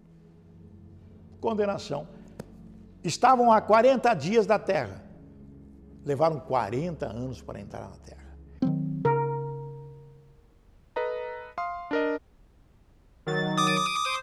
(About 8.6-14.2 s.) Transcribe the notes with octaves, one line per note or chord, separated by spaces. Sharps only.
D#3 F#3 C4
C#3 A#4
A4 B4 D#5 A#5
F5 C6 D#6
D4 A#4 D#5
D#3 F#3 A6
D6 D#6
C5